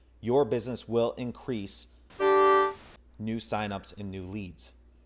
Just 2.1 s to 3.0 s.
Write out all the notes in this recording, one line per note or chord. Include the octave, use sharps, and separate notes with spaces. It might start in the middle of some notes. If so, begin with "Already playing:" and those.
D3 D4 G4